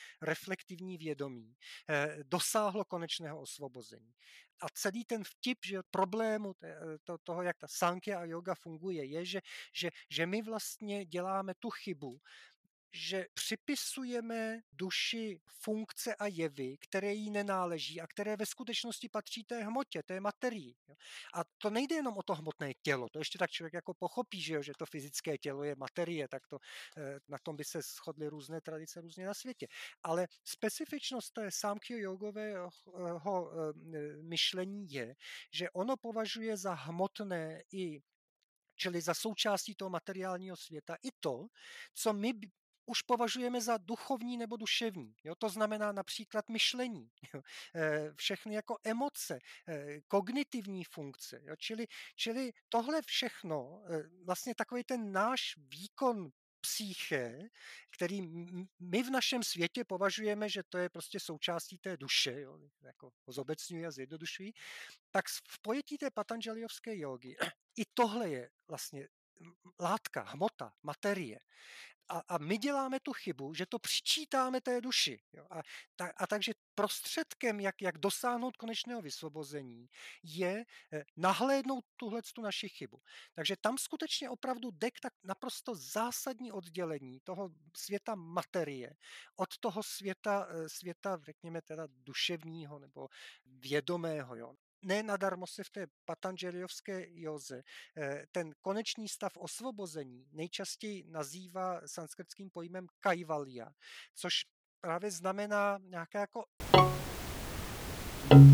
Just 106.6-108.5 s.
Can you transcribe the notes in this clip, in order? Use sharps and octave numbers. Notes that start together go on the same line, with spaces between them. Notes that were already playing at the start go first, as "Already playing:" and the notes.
F#3 C#6
C#2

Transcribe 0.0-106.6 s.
reflektivní vědomí eh, dosáhlo konečného osvobození. A celý ten vtip, že problému to, toho, jak ta sankhya a yoga funguje, je, že, že, že my vlastně děláme tu chybu, že připisujeme duši funkce a jevy, které jí nenáleží a které ve skutečnosti patří té hmotě, té materii. A to nejde jenom o to hmotné tělo, to ještě tak člověk jako pochopí, že, jo, že to fyzické tělo je materie, tak to, eh, na tom by se shodly různé tradice různě na světě. Ale specifičnost té sámkyo jogového eh, myšlení je, že ono považuje za hmotné i čili za součástí toho materiálního světa, i to, co my už považujeme za duchovní nebo duševní. Jo? To znamená například myšlení, jo? Eh, všechny jako emoce, eh, kognitivní funkce. Jo? Čili, čili tohle všechno, eh, vlastně takový ten náš výkon psyché, který my v našem světě považujeme, že to je prostě součástí té duše, jo, jako zobecňují a zjednodušují, tak v pojetí té patanžaliovské jogy i tohle je vlastně látka, hmota, materie. A, a my děláme tu chybu, že to přičítáme té duši. Jo? A, ta, a takže prostředkem, jak, jak dosáhnout konečného vysvobození, je eh, nahlédnout tuhle tu naši chybu. Takže tam skutečně opravdu jde tak naprosto zásadní oddělení toho světa materie od toho světa, eh, světa řekněme teda duševního nebo vědomého. Jo ne nadarmo se v té patanželiovské józe eh, ten konečný stav osvobození nejčastěji nazývá sanskrtským pojmem kaivalia, což právě znamená nějaká jako